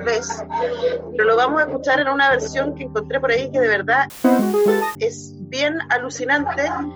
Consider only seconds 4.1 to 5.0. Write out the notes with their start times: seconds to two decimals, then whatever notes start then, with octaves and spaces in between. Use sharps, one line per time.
4.24 B3 C4 E4 C5 D#5 F#5
4.39 G#3 F#4
4.53 G#4
4.66 G#3 F4 G4 A4 B4 A6
4.81 A5 D#6 A#6